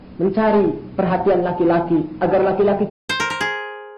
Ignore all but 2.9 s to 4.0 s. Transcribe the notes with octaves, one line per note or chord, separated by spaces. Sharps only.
C5
A#4
A#4
G#4